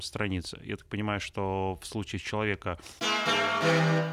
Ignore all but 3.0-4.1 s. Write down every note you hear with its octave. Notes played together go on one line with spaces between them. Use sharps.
G#3 A#3 E4
G2 A3 A#3
C3 D#3 G3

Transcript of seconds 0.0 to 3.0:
страницы. Я так понимаю, что в случае человека